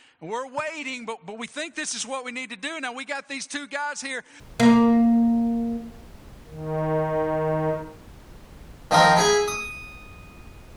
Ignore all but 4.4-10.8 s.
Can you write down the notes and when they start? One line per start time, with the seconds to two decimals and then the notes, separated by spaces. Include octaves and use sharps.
4.60 A#3
6.48 D#3
8.91 D#3 F3 C4 A#4
9.16 E4 G#4 G#5
9.48 D#6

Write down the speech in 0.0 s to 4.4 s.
We're waiting, but, but we think this is what we need to do. Now we got these two guys here.